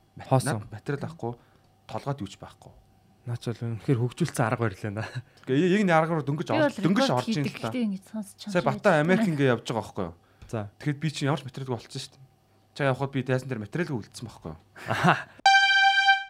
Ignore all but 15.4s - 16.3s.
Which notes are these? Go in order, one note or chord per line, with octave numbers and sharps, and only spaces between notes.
G5